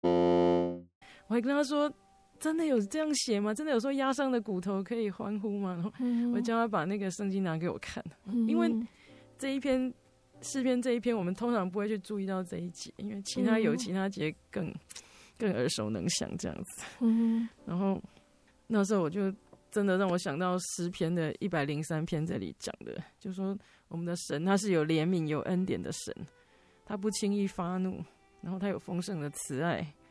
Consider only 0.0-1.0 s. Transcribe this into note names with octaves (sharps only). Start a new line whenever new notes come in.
F2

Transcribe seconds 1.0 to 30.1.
我还跟他说真的有这样写吗？真的有说压伤的骨头可以欢呼吗？然后我叫他把那个圣经拿给我看，因为这一篇。诗篇这一篇，我们通常不会去注意到这一节，因为其他有其他节更更耳熟能详这样子。嗯，然后那时候我就真的让我想到诗篇的一百零三篇这里讲的，就说我们的神他是有怜悯有恩典的神，他不轻易发怒，然后他有丰盛的慈爱，